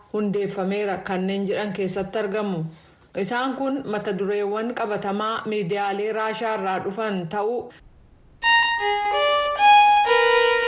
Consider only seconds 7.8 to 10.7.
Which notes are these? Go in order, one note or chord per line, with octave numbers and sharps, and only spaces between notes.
A#5
G#4
D5
G#5
A#4 B4